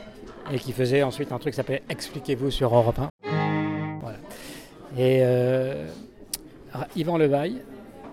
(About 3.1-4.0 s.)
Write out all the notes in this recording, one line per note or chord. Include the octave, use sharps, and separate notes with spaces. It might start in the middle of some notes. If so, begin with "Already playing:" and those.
G#2 D#3 G#4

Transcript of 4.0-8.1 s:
Voilà. Et euh, Yvan Levaille,